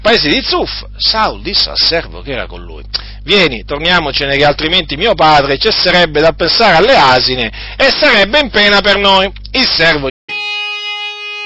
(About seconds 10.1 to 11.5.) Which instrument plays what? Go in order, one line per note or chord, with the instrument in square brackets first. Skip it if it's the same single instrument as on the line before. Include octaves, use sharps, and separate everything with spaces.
[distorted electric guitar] G#4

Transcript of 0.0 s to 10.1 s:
paese di Zuf, Saul disse al servo che era con lui, vieni, torniamocene che altrimenti mio padre cesserebbe da pensare alle asine e sarebbe in pena per noi. Il servo